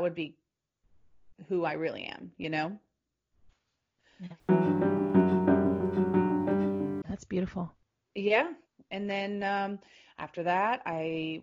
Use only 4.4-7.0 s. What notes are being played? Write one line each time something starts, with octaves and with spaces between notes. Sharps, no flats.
E3 F#3
G2
G2 G3
G2
F#2 F#3
F#3
F#2 G3
F#2
F#3
F#3
G2 F#3
G2
G2 G3
G2
D3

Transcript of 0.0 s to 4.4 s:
would be who I really am, you know? Yeah,